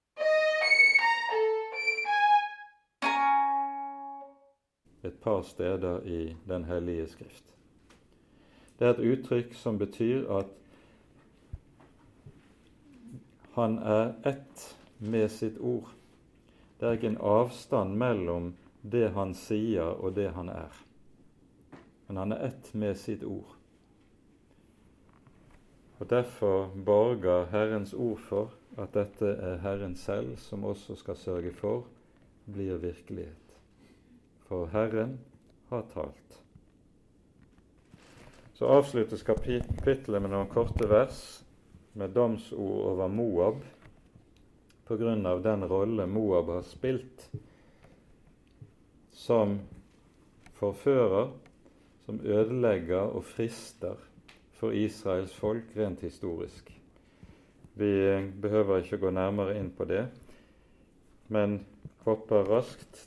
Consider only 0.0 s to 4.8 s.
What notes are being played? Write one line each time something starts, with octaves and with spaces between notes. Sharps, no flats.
D#5
C#7
A#5
A4
D7
G#5
C#4 G#5 A#5